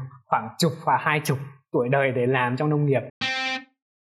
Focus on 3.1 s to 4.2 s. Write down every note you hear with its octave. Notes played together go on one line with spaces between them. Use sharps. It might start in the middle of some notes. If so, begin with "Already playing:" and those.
C4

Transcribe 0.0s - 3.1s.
khoảng chục và hai chục tuổi đời để làm trong nông nghiệp